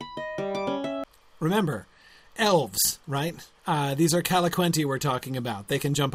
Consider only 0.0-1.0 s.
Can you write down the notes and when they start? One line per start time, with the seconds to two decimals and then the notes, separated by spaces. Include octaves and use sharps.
0.01 B5
0.17 D#5
0.38 G3
0.55 D6
0.67 C#4
0.84 E5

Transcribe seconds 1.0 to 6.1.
remember, elves, right? Uh, these are Calaquendi we're talking about. They can jump